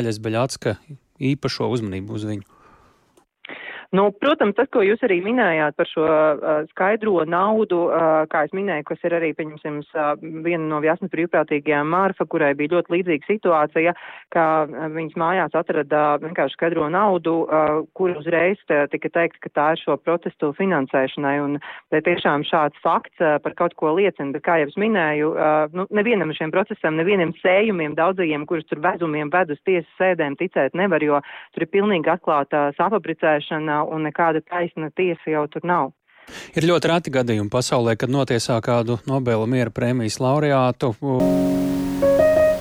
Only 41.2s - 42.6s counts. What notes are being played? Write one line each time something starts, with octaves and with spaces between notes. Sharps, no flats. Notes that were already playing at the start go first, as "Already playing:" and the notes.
Already playing: C#3 F#3 C#4 D#5
C#5
D#5
D#5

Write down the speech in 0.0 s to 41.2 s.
Aļas Beļatska īpašo uzmanību uz viņu? Nu, protams, tas, ko jūs arī minējāt par šo uh, skaidro naudu, uh, kā es minēju, kas ir arī, pieņemsim, uh, viena no Jāsmas brīvprātīgajām Mārfa, kurai bija ļoti līdzīga situācija, ka uh, viņas mājās atrada vienkārši skaidro naudu, uh, kur uzreiz tā, tika teikt, ka tā ir šo protestu finansēšanai, un tā tiešām šāds fakts uh, par kaut ko liecina, bet, kā jau es minēju, uh, nu, nevienam šiem procesam, nevienam sējumiem, daudzajiem, kurus tur vezumiem ved uz tiesas sēdēm ticēt nevar, jo tur ir pilnīgi atklāta safabricēšana un nekāda taisna tiesa jau tur nav. Ir ļoti reti gadījumi pasaulē, kad notiesā kādu Nobela miera prēmijas laureātu,